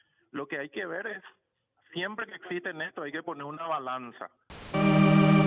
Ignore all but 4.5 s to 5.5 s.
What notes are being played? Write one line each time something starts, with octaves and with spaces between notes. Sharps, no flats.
D#3 G3 D5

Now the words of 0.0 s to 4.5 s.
Lo que hay que ver es, siempre que existe esto, hay que poner una balanza,